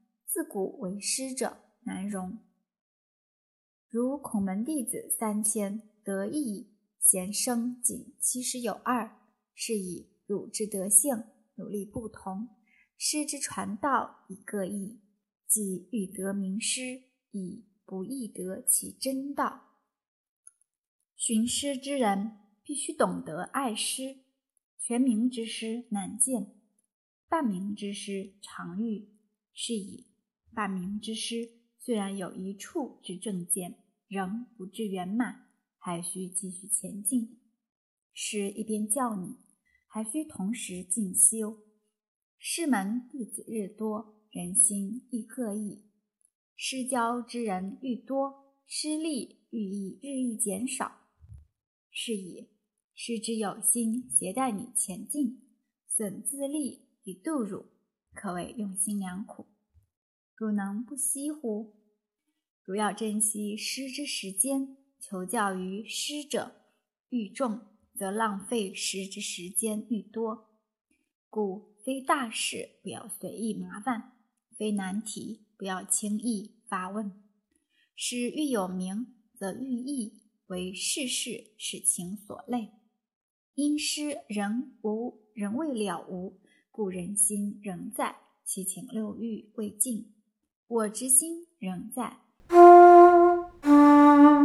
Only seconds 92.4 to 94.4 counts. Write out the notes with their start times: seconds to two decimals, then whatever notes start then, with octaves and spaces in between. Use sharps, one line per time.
92.51 F4
93.65 D4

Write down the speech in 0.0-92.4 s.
自古为师者难容。如孔门弟子三千，得一贤生仅七十有二，是以汝之德性努力不同，师之传道以各异。即欲得名师，以不易得其真道。寻师之人，必须懂得爱师。全名之师难见，半名之师常遇。是以半名之师虽然有一处之正见，仍不至圆满，还需继续前进。师一边教你，还需同时进修。师门弟子日多，人心亦各异。师教之人愈多，师力愈亦日益减少。是以。师之有心携带你前进，损自利以度汝，可谓用心良苦。汝能不惜乎？汝要珍惜师之时间，求教于师者愈重，则浪费师之时间愈多。故非大事不要随意麻烦，非难题不要轻易发问。师愈有名，则愈易为世事使情所累。因师仍无，仍未了无，故人心仍在，七情六欲未尽，我之心仍在，